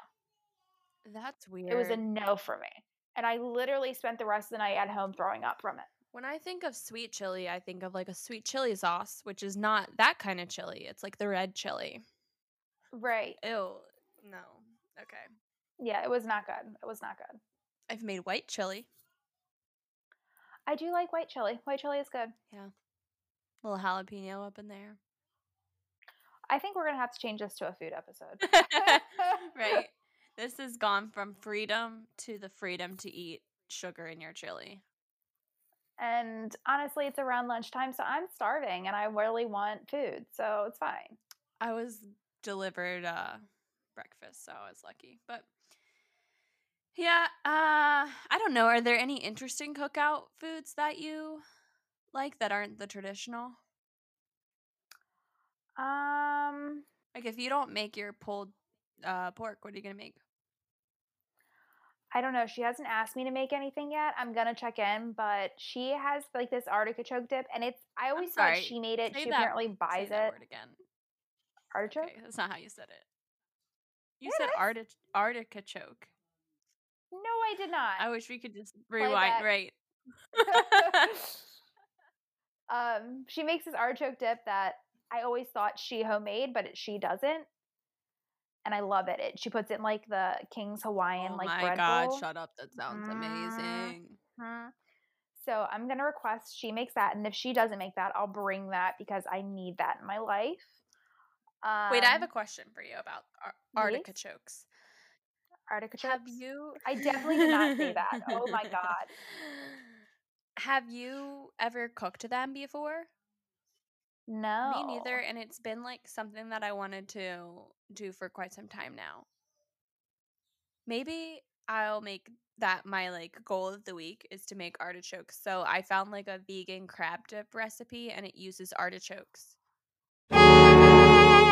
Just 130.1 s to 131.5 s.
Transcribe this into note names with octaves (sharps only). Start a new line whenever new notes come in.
D#2 D3 F#3 G#4
G#4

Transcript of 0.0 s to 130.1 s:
That's weird. It was a no for me. And I literally spent the rest of the night at home throwing up from it. When I think of sweet chili, I think of like a sweet chili sauce, which is not that kind of chili. It's like the red chili. Right. Ew. No. Okay. Yeah, it was not good. It was not good. I've made white chili. I do like white chili. White chili is good. Yeah. Little jalapeno up in there. I think we're gonna have to change this to a food episode. right. This has gone from freedom to the freedom to eat sugar in your chili. And honestly, it's around lunchtime, so I'm starving and I really want food, so it's fine. I was delivered uh breakfast, so I was lucky. But yeah, uh I don't know. Are there any interesting cookout foods that you like that aren't the traditional? Um, Like if you don't make your pulled uh pork, what are you gonna make? I don't know. She hasn't asked me to make anything yet. I'm gonna check in, but she has like this artichoke dip, and it's. I always thought she made it. Say she that- apparently buys it. word again. Artichoke. Okay, that's not how you said it. You It said is. arti- artichoke. No, I did not. I wish we could just rewind. Right. um, she makes this artichoke dip that I always thought she homemade, but it, she doesn't. And I love it. It she puts it in like the King's Hawaiian oh like my bread god! bowl. Shut up. That sounds Mm. amazing. Mhm. So I'm gonna request she makes that, and if she doesn't make that, I'll bring that because I need that in my life. Um, Wait, I have a question for you about ar- yes? Artichokes. Have you? I definitely did not say that. Oh my God. Have you ever cooked them before? No, Me neither, and it's been like something that I wanted to do for quite some time now. Maybe I'll make that my like goal of the week is to make artichokes. So I found like a vegan crab dip recipe and it uses artichokes.